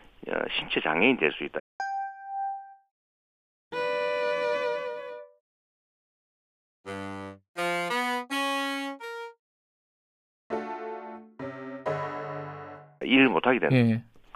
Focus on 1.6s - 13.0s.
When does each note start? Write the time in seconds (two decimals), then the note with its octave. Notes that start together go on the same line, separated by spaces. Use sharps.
1.80 G5
3.74 B4 D5
6.86 G2
7.57 F3
7.90 B3
8.31 C#4
9.01 A#4
10.50 A3 D4 F4 F#4 A4
11.39 C3 C#4
11.86 G1 D3 G#4 C#5 D#5 B5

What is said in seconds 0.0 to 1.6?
어, 신체 장애인 될수 있다.